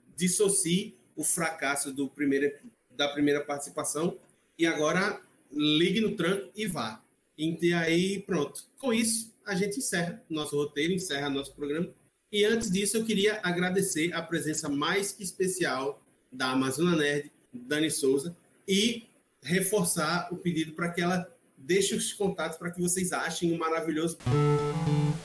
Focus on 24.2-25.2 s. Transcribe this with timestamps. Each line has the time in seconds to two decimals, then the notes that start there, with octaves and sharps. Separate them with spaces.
24.26 B2
24.32 D3 A4
24.59 D3
24.72 E3
24.87 D3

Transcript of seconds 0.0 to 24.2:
dissocie o fracasso do primeiro da primeira participação. E agora ligue no tranco e vá. E aí, pronto. Com isso, a gente encerra nosso roteiro, encerra nosso programa. E antes disso, eu queria agradecer a presença mais que especial da Amazona Nerd, Dani Souza, e reforçar o pedido para que ela deixe os contatos para que vocês achem o maravilhoso